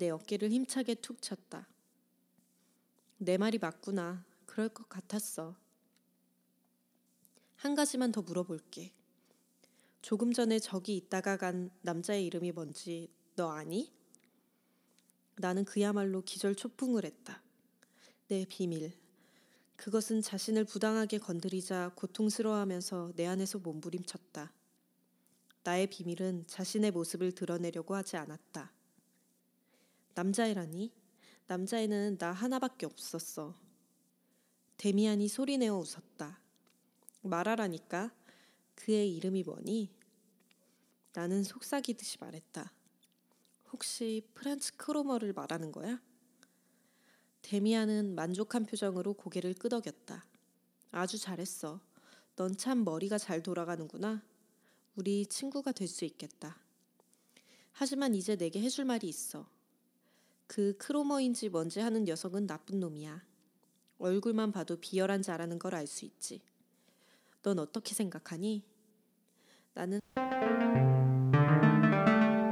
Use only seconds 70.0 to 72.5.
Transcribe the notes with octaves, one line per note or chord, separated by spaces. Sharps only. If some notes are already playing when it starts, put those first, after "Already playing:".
C4
C4
A3
A#3
A#3
C3
D3
D#3
A3
A3
G3
A3
A3